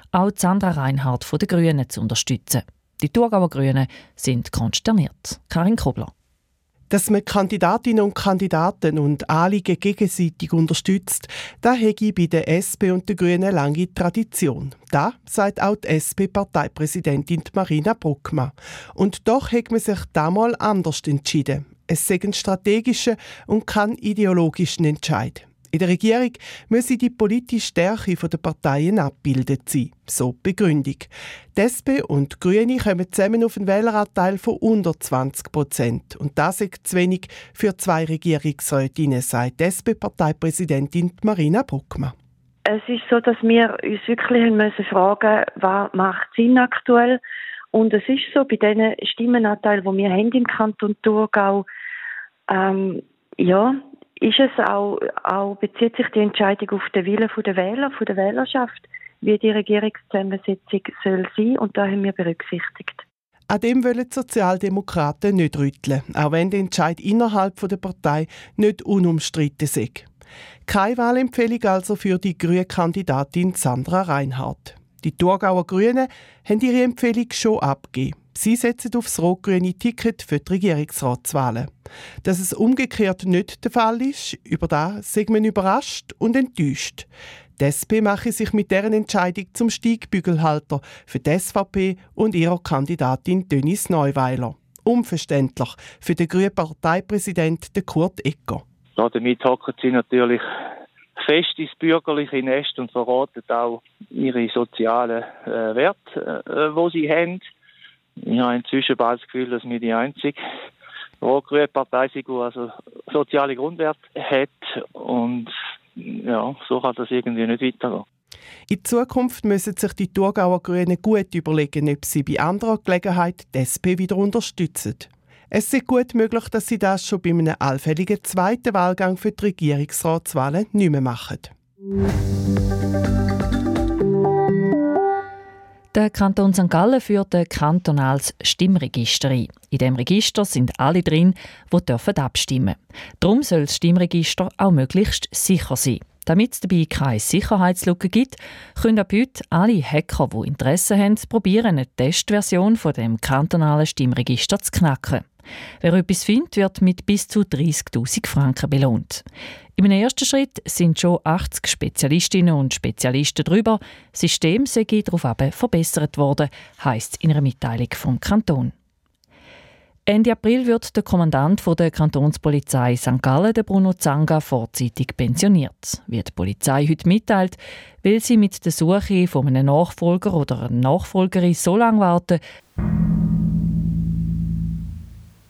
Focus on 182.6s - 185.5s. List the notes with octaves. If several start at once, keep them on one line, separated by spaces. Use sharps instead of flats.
E1 A1 F3 G#3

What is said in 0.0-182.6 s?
auch Sandra Reinhardt von den Grünen zu unterstützen. Die Thurgauer Grünen sind konsterniert. Karin Kobler. Dass man Kandidatinnen und Kandidaten und Anliegen gegenseitig unterstützt, da hätte bei der SP und den Grünen lange Tradition. Da sagt auch die SP-Parteipräsidentin Marina Bruckmann. Und doch hat man sich damals anders entschieden. Es sei ein strategischer und kein ideologischer Entscheid. In der Regierung müsse die politische Stärke der Parteien abgebildet sein. So die Begründung. Die SP und die Grüne kommen zusammen auf einen Wähleranteil von unter 20 Prozent. Und das ist zu wenig für zwei Regierungsrätinnen, sagt die SP-Parteipräsidentin Marina Bruckmann. Es ist so, dass wir uns wirklich müssen fragen was macht Sinn aktuell. Und es ist so, bei diesen Stimmenanteilen, die wir haben im Kanton Thurgau, ähm, ja, ist es auch, auch, bezieht sich die Entscheidung auf den Willen der Wähler, von der Wählerschaft, wie die Regierungszusammensetzung soll sein und da haben wir berücksichtigt. An dem wollen die Sozialdemokraten nicht rütteln, auch wenn der Entscheid innerhalb der Partei nicht unumstritten ist. Keine Wahlempfehlung also für die grüne Kandidatin Sandra Reinhardt. Die Thurgauer Grünen haben ihre Empfehlung schon abgegeben. Sie setzen aufs rot-grüne Ticket für die Regierungsratswahlen. Dass es umgekehrt nicht der Fall ist, über das sind wir überrascht und enttäuscht. Die SP mache sich mit deren Entscheidung zum Steigbügelhalter für die SVP und ihrer Kandidatin Dennis Neuweiler. Unverständlich für den grünen Parteipräsidenten Kurt Ecker. Ja, damit hocken sie natürlich fest ins bürgerliche Nest und verraten auch ihre sozialen äh, Werte, äh, wo sie haben. Ich habe inzwischen bald das Gefühl, dass wir die einzige rot-grüne Partei sind, die also soziale Grundwerte hat. Und ja, so kann das irgendwie nicht weitergehen. In Zukunft müssen sich die Thurgauer Grünen gut überlegen, ob sie bei anderer Gelegenheit die SP wieder unterstützen. Es ist gut möglich, dass sie das schon bei einem allfälligen zweiten Wahlgang für die Regierungsratswahlen nicht mehr machen. Der Kanton St. Gallen führt ein kantonales Stimmregister ein. In dem Register sind alle drin, die dürfen abstimmen. Darum soll das Stimmregister auch möglichst sicher sein. Damit es dabei keine Sicherheitslücke gibt, können ab heute alle Hacker, die Interesse haben, probieren, eine Testversion von dem kantonalen Stimmregister zu knacken. Wer etwas findet, wird mit bis zu 30.000 Franken belohnt. Im ersten Schritt sind schon 80 Spezialistinnen und Spezialisten drüber. Das System sei darauf verbessert worden, heisst in einer Mitteilung vom Kanton. Ende April wird der Kommandant der Kantonspolizei St. Gallen, Bruno Zanga, vorzeitig pensioniert. Wie die Polizei heute mitteilt, will sie mit der Suche von einem Nachfolger oder einer Nachfolgerin so lange warten,